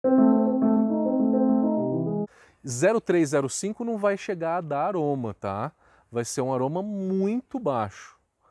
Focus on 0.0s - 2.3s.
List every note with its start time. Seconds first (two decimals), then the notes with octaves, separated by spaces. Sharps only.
0.04 C4
0.18 A3
0.32 C4
0.47 C4
0.62 A3
0.76 A3
0.90 D#4
1.05 C4
1.19 A3
1.33 C4
1.49 A3
1.62 D#4
1.76 C3
1.91 E3
2.06 G#3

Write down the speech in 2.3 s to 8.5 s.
0305 não vai chegar a dar aroma, tá? Vai ser um aroma muito baixo.